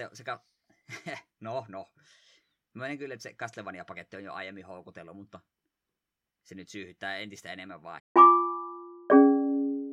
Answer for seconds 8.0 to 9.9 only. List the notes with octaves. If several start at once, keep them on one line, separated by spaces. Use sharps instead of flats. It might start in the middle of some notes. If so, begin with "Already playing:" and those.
F4 G#5 B5 D6
C#4 G#4 D5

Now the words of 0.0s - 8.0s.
se, se ka... no, no. Mä kyllä, että se Castlevania-paketti on jo aiemmin houkutellut, mutta se nyt syyhyttää entistä enemmän vaan,